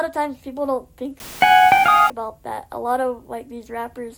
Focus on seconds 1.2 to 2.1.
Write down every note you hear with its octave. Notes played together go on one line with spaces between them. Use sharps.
F#5 G#5
G5
F5 G#5 D#6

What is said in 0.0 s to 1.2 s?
of times people don't think